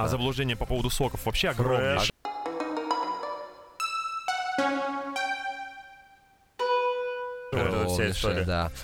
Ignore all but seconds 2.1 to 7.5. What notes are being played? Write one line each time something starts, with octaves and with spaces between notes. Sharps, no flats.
G#4
E3
D#4
A#4
B5
F#3
D5
E6
F#5
C#4
G5
B4